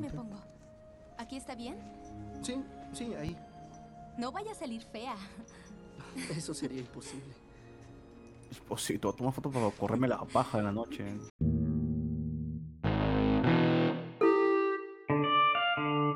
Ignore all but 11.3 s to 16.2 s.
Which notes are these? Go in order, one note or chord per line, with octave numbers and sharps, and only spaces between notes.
D#2 A2
G#1
B2 E3
E4 G4 A4
D3
D5
F5
D3